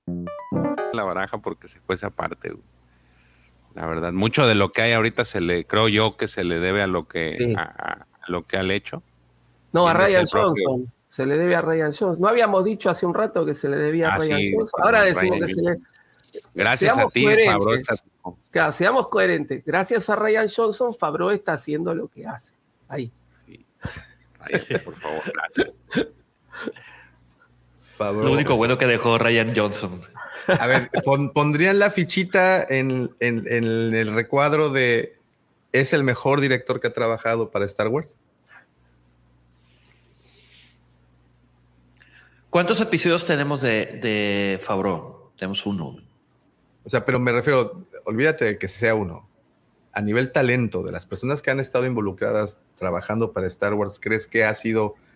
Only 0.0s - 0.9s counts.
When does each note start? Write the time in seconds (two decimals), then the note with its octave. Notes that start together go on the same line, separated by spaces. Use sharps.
0.08 F2
0.27 D5
0.39 B5
0.52 G2 C3 E3 D4
0.64 B3 C#4 D4
0.78 F#4 G#4 D5 D#5 F#5 G5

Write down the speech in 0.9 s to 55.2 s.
la baraja porque se cuece aparte. güey. La verdad, mucho de lo que hay ahorita se le, creo yo que se le debe a lo que, Sí. a, lo que ha hecho. No, a Ryan Johnson. Se le debe a Ryan Johnson. No habíamos dicho hace un rato que se le debía a Ah, Ryan sí, Johnson. Ahora Ryan decimos que se le. Gracias Seamos a ti, coherentes. Claro, seamos coherentes. Gracias a Ryan Johnson, Favreau está haciendo lo que hace. Ahí. Por favor, gracias. Favreau. Lo único bueno que dejó Ryan Johnson. A ver, pon- pondrían la fichita en, en- en el recuadro de es el mejor director que ha trabajado para Star Wars. ¿Cuántos episodios tenemos de, de Favreau? Tenemos uno. O sea, pero me refiero, olvídate de que sea uno. A nivel talento de las personas que han estado involucradas trabajando para Star Wars, ¿crees que ha sido